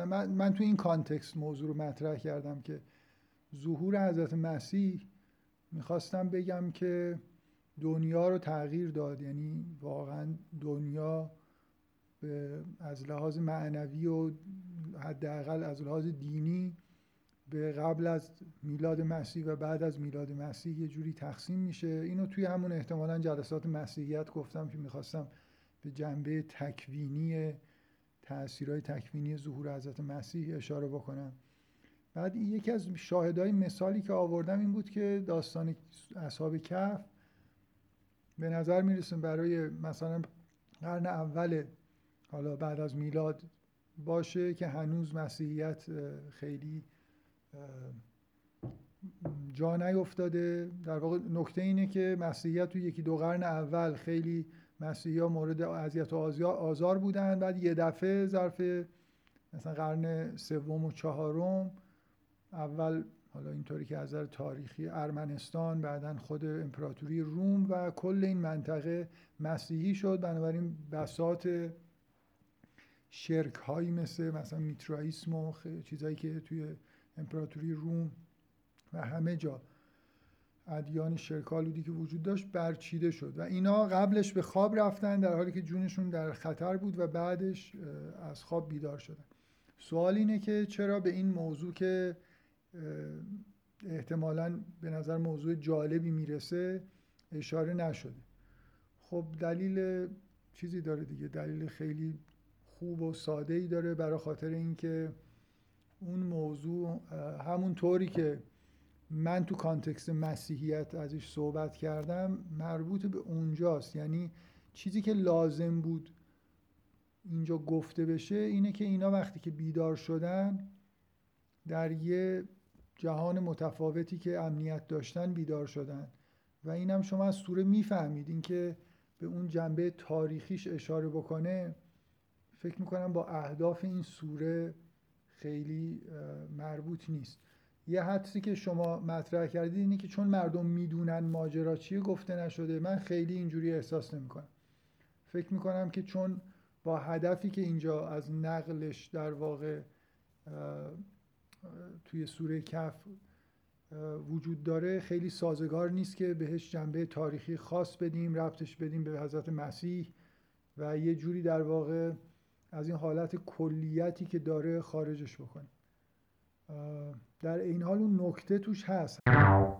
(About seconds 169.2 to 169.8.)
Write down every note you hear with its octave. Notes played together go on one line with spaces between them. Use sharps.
B2
D3
G2